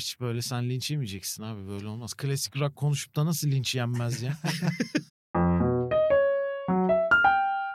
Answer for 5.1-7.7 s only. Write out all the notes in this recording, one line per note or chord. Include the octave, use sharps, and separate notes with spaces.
F2
B2
D#5
C#5
F#3
E5
F6
G5